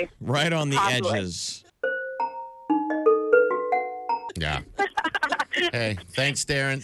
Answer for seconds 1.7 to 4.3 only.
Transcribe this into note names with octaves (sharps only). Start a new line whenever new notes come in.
C5
A#5
D#4
D#5
A4
B4
F#4
F#5
A#5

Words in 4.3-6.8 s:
Yeah. hey, thanks, Darren.